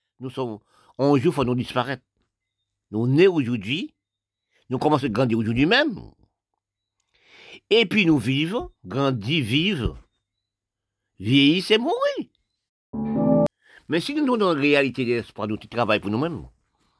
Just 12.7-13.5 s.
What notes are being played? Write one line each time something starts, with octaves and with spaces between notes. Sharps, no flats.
D2
C3 E3 A3 D4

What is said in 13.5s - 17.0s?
Mais si nous avons une réalité d'espoir, nous travaillons pour nous-mêmes.